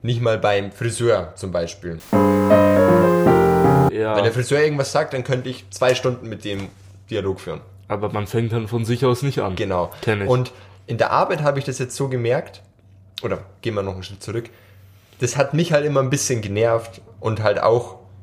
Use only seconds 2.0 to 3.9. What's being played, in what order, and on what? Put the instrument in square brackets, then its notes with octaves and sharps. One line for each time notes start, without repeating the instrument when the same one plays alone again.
[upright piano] G2 [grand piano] G#4 C5
[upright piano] G2 [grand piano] C5 D#5
[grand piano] A#4 C#5
[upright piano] F3
[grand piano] G#4 C5
[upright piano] F1 [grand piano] G4 A#4
[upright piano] C#3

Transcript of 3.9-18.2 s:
Ja. Wenn der Friseur irgendwas sagt, dann könnte ich zwei Stunden mit dem Dialog führen. Aber man fängt dann von sich aus nicht an. Genau. Kenn ich. Und in der Arbeit habe ich das jetzt so gemerkt, oder gehen wir noch einen Schritt zurück, das hat mich halt immer ein bisschen genervt und halt auch